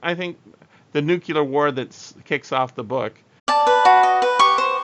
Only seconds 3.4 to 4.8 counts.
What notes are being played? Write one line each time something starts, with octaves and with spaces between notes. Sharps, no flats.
D5 A5
B4
F#4
D#5
B4
G4 C#6
C5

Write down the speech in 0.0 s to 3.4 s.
I think the nuclear war that kicks off the book,